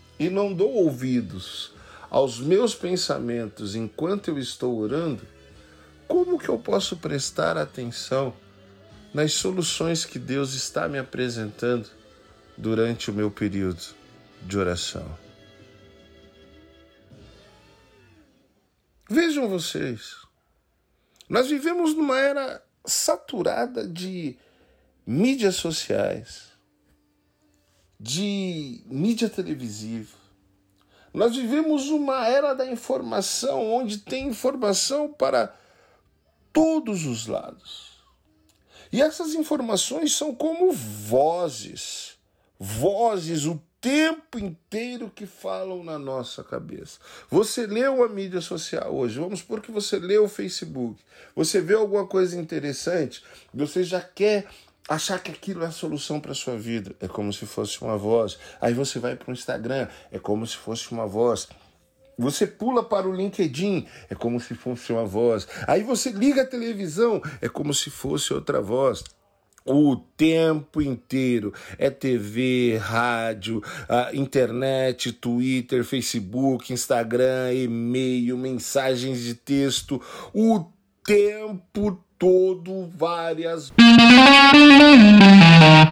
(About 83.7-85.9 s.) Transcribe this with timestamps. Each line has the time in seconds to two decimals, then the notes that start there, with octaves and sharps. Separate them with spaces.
83.79 A#3
83.99 A#3
84.10 B3
84.17 C4
84.26 C#4
84.54 D4
84.70 C#4
84.80 D4
85.00 G#3
85.21 G3
85.41 E3
85.61 D#3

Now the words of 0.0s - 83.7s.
e não dou ouvidos aos meus pensamentos enquanto eu estou orando, como que eu posso prestar atenção nas soluções que Deus está me apresentando durante o meu período de oração. Vejam vocês, nós vivemos numa era saturada de mídias sociais, de mídia televisiva. Nós vivemos uma era da informação onde tem informação para todos os lados. E essas informações são como vozes, vozes o tempo inteiro que falam na nossa cabeça. Você leu a mídia social hoje, vamos supor que você leu o Facebook, você vê alguma coisa interessante, você já quer achar que aquilo é a solução para sua vida, é como se fosse uma voz. Aí você vai para o Instagram, é como se fosse uma voz. Você pula para o LinkedIn, é como se fosse uma voz. Aí você liga a televisão, é como se fosse outra voz. O tempo inteiro é TV, rádio, internet, Twitter, Facebook, Instagram, e-mail, mensagens de texto. O tempo todo várias